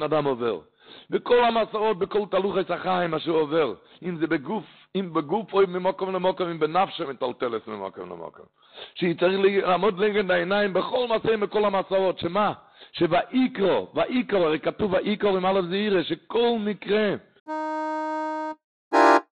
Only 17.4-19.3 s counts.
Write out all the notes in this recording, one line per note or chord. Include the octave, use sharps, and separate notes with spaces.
D#4
D4 E4 F4 G4 A#4 G#5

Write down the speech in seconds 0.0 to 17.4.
אדם עובר. בכל המסעות, בכל תלוכי החיים, מה שהוא עובר. אם זה בגוף, אם בגוף או ממקום למקום, אם בנפשו מטלטלת ממקום למקום. שהיא צריך לעמוד נגד העיניים בכל מסעים, בכל המסעות. שמה? שוואיקרו, ואיקרו, הרי כתוב ואיקרו עם א' זעירה, שכל מקרה